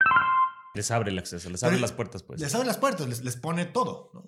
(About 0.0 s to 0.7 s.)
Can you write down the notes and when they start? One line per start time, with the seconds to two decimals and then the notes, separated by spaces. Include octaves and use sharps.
0.01 G6
0.06 E6
0.11 C6
0.16 F6
0.22 C6